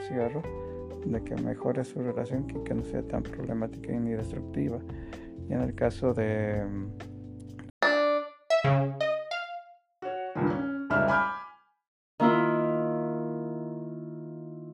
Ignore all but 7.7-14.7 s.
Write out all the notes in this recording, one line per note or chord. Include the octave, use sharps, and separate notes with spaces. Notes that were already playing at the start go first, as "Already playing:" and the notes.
D4
E5
C#3
D#5
F5
F#4 C#5
C#2 G2 A#2 D#3
C#4
F1 C#2 G3 D#4 E5 F6
G#5 B5 D6 F6 G6
D#3 A#3 E4 F4